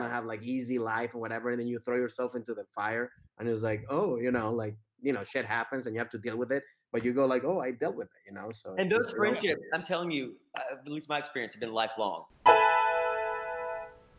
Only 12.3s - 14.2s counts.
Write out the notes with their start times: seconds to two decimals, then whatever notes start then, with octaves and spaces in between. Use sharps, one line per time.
12.46 A4 B4 E5 G#5 A5 B5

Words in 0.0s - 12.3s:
of have like easy life or whatever and then you throw yourself into the fire and it's like oh you know like you know shit happens and you have to deal with it but you go like oh i dealt with it you know so And those friendships, I'm telling you, uh, at least my experience, have been lifelong